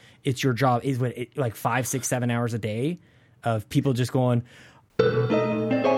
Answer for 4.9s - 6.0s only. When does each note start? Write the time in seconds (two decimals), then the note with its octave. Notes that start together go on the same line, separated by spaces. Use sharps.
5.00 B1 A4 B4
5.13 B2
5.30 A3 D#4 A4 D#5
5.52 A#2
5.71 C4 D5
5.84 G#4 C5 C#5 E5 G5 G#5